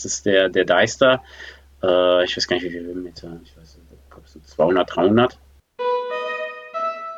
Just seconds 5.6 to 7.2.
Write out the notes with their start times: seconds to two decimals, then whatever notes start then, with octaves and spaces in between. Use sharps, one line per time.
5.79 B4
6.11 D#5
6.74 E5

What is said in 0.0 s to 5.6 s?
das der, der Deister. Äh, ich weiß gar nicht, wie viele Meter, ich weiß nicht, 200, 300